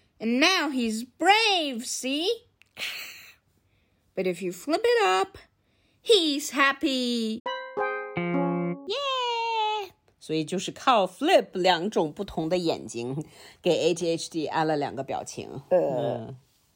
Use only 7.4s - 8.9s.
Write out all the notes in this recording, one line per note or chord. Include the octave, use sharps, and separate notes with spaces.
C5 B5
G#4 C5 G5
F3
C#4